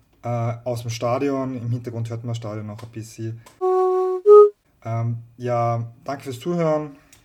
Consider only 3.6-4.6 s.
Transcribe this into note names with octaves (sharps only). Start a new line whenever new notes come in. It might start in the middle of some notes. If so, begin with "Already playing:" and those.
Already playing: F#4
G#4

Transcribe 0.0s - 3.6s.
äh, aus dem Stadion. Im Hintergrund hört man das Stadion noch ein bisschen.